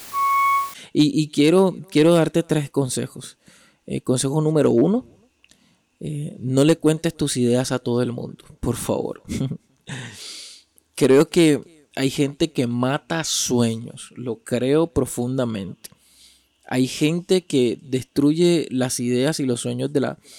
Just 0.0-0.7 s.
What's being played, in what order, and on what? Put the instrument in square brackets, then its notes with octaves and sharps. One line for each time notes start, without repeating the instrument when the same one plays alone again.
[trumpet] C#6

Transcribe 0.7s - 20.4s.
Y, quiero, quiero darte tres consejos. Eh, consejo número uno, eh, no le cuentes tus ideas a todo el mundo, por favor. creo que hay gente que mata sueños, lo creo profundamente hay gente que destruye las ideas y los sueños de, la,